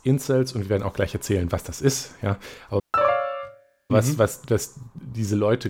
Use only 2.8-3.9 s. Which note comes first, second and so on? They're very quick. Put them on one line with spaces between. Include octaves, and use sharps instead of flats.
E6 D5 C#5 D6 F5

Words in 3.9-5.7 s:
mhm. was, was das, diese Leute